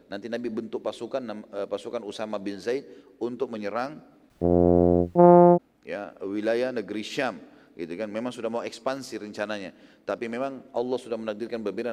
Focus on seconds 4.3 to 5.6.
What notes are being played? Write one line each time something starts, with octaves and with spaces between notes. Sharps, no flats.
F2
F3